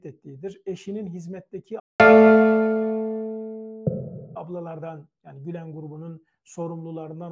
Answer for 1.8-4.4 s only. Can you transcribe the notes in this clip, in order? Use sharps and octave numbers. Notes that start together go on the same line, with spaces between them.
A3 D5 F5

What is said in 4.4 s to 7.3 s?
ablalardan yani Gülen grubunun sorumlularından